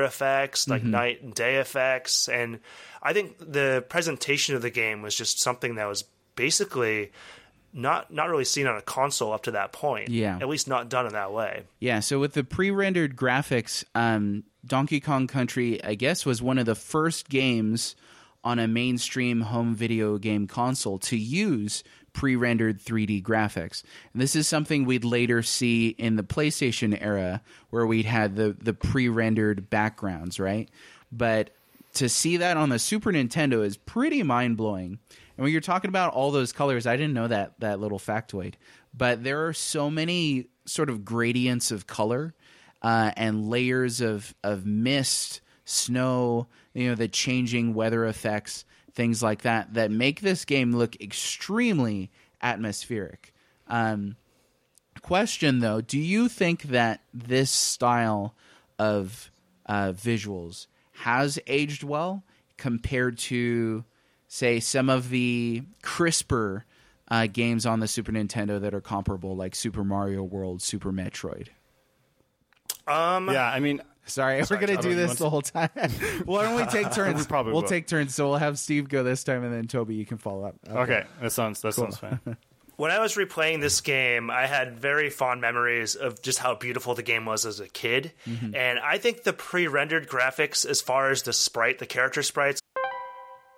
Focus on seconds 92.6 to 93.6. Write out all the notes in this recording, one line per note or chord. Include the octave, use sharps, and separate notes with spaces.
C5
G5
B5